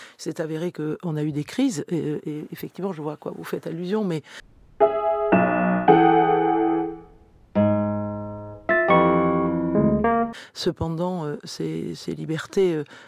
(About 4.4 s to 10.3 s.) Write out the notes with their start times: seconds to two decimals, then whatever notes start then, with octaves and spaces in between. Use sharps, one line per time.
4.80 G#4 E5
5.32 B1 E7
5.88 E3 G#4 A4 F#5 G5
7.55 G#2
8.69 F4 E5 A6
8.88 F2 E3 G4 C#6
9.75 D2 G#3
10.04 A#3